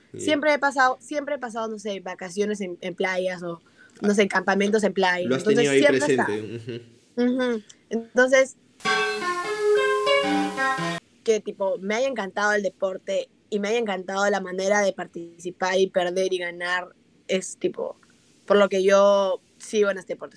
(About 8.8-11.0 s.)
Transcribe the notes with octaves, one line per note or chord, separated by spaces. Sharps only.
G#3
F4
G#4
C5
C#5
F#2
C4
E3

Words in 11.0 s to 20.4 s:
que tipo, me haya encantado el deporte y me haya encantado la manera de participar y perder y ganar, es tipo, por lo que yo sigo en este deporte.